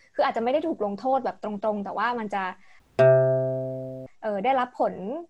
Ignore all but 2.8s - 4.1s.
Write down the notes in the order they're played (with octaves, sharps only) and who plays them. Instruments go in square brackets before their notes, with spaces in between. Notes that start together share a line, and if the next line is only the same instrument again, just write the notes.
[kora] C3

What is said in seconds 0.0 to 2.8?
คืออาจจะไม่ได้ถูกลงโทษแบบตรงๆ แต่ว่ามันจะ